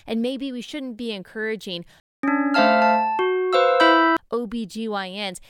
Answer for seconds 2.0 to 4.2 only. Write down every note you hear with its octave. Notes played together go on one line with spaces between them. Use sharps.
C#4 D4
A3 C5 E5 F5 A5 F6
A5
F#4
B4 C5 F5 E6
E4 E5 B5 E6 G6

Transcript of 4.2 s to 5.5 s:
OBGYNs